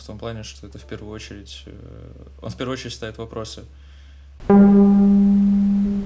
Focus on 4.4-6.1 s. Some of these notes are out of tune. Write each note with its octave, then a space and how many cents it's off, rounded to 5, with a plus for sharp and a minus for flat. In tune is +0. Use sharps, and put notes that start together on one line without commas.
G3 +35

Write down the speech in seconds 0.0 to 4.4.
том плане, что это в первую очередь, э, он в первую очередь ставит вопросы